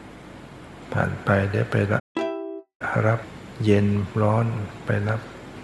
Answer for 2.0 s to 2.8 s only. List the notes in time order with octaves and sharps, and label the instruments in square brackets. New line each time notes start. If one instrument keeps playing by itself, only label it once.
[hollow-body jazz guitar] E4 G4 E5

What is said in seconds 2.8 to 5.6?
รับเย็นร้อนไปรับ